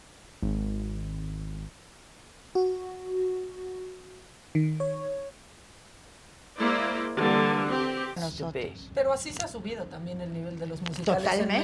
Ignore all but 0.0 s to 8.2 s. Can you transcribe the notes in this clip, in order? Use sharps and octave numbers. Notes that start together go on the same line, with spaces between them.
G#1
F#4
D#3
C#5
G#3 A#3 E4 C5 D5
D3 E3 G3 A#3
C4 G4